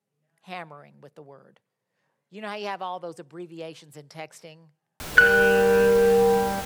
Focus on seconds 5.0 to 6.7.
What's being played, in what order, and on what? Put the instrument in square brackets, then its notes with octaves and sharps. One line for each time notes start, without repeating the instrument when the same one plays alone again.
[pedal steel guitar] G3 F#6 [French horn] A#4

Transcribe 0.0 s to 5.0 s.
hammering with the word. You know how you have all those abbreviations in texting?